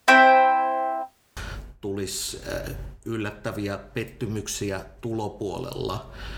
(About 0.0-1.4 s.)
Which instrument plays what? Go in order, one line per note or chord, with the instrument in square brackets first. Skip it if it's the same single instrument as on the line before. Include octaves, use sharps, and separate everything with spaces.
[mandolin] C4 E4 C5 G5